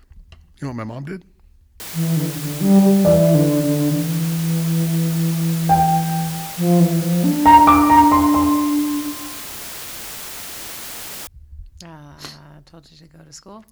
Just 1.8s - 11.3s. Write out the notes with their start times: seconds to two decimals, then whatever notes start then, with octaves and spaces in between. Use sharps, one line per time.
1.94 E3
2.17 D3
2.38 D3
2.61 G3
2.83 G3
3.04 E3 D5
3.34 D3
3.64 D3
3.93 E3
5.69 G5
6.58 F3
6.80 E3
7.02 F3
7.24 D4
7.46 A#5
7.67 D6
7.90 A#5
8.12 C6
8.34 C6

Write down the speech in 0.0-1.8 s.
you know what my mom did?